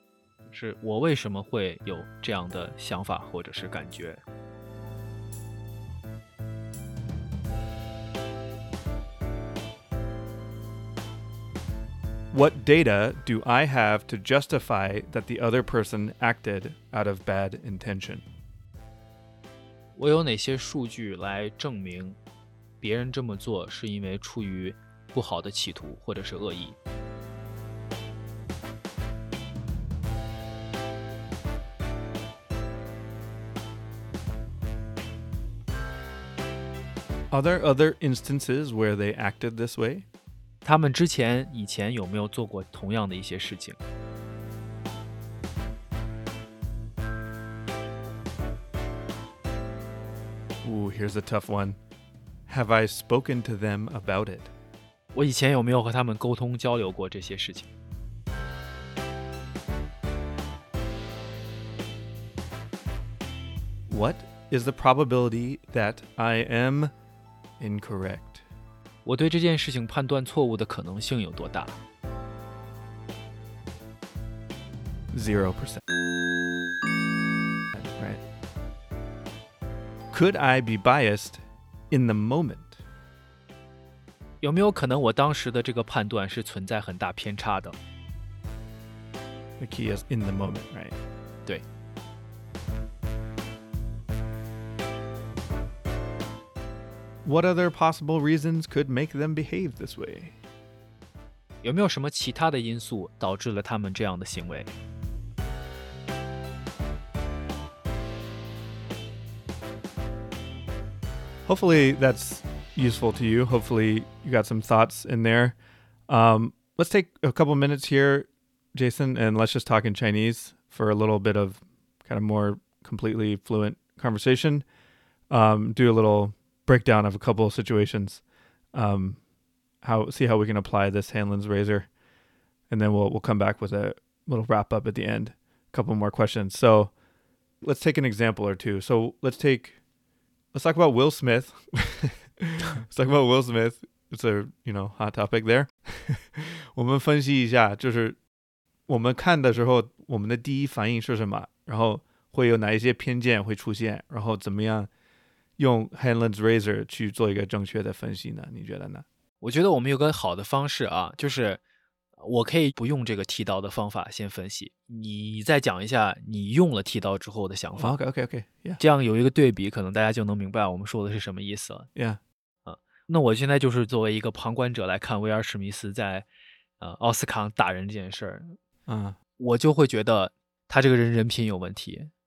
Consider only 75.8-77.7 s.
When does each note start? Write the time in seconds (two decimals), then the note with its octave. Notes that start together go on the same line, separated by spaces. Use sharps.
75.88 F2 G6 G#6
76.82 A1 D6 C#7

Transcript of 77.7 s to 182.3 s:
right? Could I be biased in the moment? 有没有可能我当时的这个判断是存在很大偏差的？The key is in the moment, right? 对，What other possible reasons could make them behave this way? 有没有什么其他的因素导致了他们这样的行为？Hopefully that's useful to you. Hopefully you got some thoughts in there. Um, let's take a couple minutes here, Jason, and let's just talk in Chinese for a little bit of kind of more completely fluent conversation. Um, do a little breakdown of a couple of situations. Um, how see how we can apply this Hanlon's razor, and then we'll we'll come back with a little wrap up at the end. A couple more questions. So let's take an example or two. So let's take let's talk about Will Smith. let's talk about Will Smith. It's a you know hot topic there. 我们分析一下，就是我们看的时候，我们的第一反应是什么，然后会有哪一些偏见会出现，然后怎么样 用 Hanlon's razor 去做一个正确的分析呢？你觉得呢？我觉得我们有个好的方式啊，就是 我可以不用这个剃刀的方法先分析，你再讲一下你用了剃刀之后的想法，OK OK OK Yeah 这样有一个对比，可能大家就能明白我们说的是什么意思了。Yeah 那我现在就是作为一个旁观者来看威尔史密斯在呃奥斯卡打人这件事儿，啊我就会觉得他这个人人品有问题，